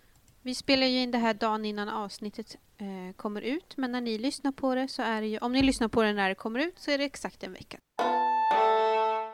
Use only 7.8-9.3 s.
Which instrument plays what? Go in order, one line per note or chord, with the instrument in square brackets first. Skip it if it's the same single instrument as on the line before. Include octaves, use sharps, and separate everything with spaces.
[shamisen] B3 F4 [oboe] A5
[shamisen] G3 [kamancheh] A3 A4